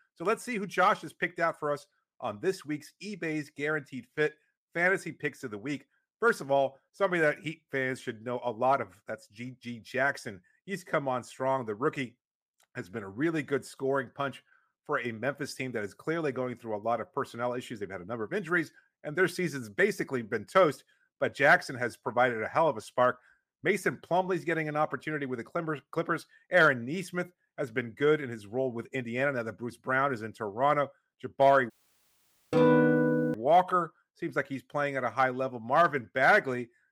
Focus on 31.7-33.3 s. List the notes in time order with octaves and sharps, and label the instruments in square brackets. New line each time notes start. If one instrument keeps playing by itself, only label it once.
[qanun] D#3 D4 [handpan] B3 B4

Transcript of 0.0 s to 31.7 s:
So let's see who Josh has picked out for us on this week's eBay's Guaranteed Fit Fantasy Picks of the Week. First of all, somebody that Heat fans should know a lot of that's GG Jackson. He's come on strong. The rookie has been a really good scoring punch for a Memphis team that is clearly going through a lot of personnel issues. They've had a number of injuries, and their season's basically been toast. But Jackson has provided a hell of a spark. Mason Plumlee's getting an opportunity with the Clippers. Aaron Nesmith has been good in his role with Indiana. Now that Bruce Brown is in Toronto, Jabari